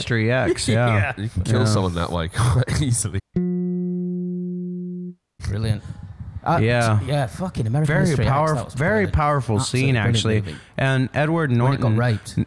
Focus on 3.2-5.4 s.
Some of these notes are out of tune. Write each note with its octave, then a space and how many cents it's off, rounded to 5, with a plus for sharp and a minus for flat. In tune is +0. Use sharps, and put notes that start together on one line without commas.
F3 +40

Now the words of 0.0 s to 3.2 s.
History X. Yeah, You can kill Yeah. someone that way quite easily.